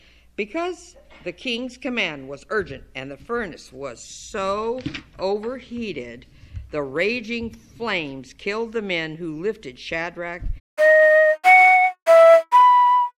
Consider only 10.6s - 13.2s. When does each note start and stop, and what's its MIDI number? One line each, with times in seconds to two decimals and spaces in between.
10.78 11.31 75
11.45 11.86 78
12.07 12.35 76
12.52 13.04 83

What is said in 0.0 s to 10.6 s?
Because the king's command was urgent and the furnace was so overheated, the raging flames killed the men who lifted Shadrach,